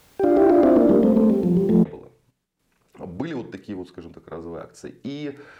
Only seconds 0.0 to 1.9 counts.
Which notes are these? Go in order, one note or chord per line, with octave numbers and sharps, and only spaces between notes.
G4
D4 F4
E4 G4
D4 F4
C4 E4
A#3 D4
G3 A#3
A3 C4
A3 C4
G3
F3
G3
F3 A3